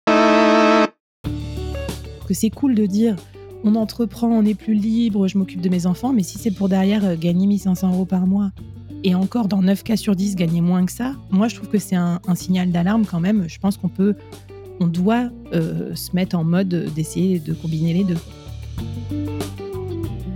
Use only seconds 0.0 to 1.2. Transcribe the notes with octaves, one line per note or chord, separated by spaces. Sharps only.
A3 D#4 E4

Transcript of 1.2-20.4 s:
Que c'est cool de dire on entreprend, on est plus libre, je m'occupe de mes enfants, mais si c'est pour derrière euh, gagner 1500 euros par mois et encore dans 9 cas sur 10 gagner moins que ça, moi je trouve que c'est un, signal d'alarme quand même. Je pense qu'on peut, on doit euh, se mettre en mode d'essayer de combiner les deux.